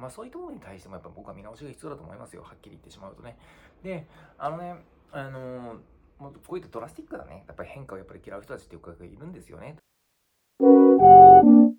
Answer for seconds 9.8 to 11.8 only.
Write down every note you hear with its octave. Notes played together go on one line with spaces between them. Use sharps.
C#4 F#4 A#4 B4
F#1 G4 F#5
A#3 C4 D4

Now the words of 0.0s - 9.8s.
まあそういったものに対してもやっぱ僕は見直しが必要だと思いますよ。はっきり言ってしまうとね。で、あのね、あのー、もうこういったドラスティックなね、やっぱり変化をやっぱり嫌う人たちっていう方がいるんですよね。